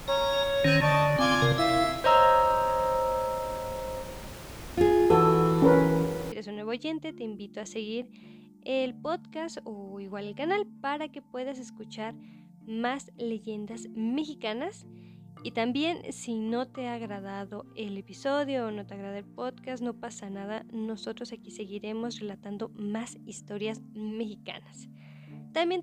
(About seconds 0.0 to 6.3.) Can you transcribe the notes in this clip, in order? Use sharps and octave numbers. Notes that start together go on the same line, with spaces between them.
C#4 C#5 A#5
D#3 C4 C#4
D3 D5 D#5 A5 C#6
C4 F4 G#5 D6
C3 A#4
E4 E5 F5
C5 C#5 D#5 A#5 E6 G6
F4 G#4
E3 F#4 A4
C#4 A#4 B4